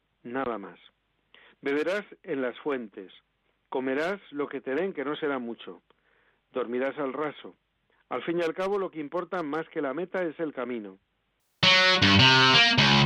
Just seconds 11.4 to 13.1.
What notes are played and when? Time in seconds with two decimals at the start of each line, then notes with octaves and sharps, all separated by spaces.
11.63 F#3
12.02 G2
12.19 C3
12.54 A#3
12.78 C#2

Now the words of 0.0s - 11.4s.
nada más. Beberás en las fuentes, comerás lo que te den, que no será mucho. Dormirás al raso. Al fin y al cabo, lo que importa más que la meta es el camino.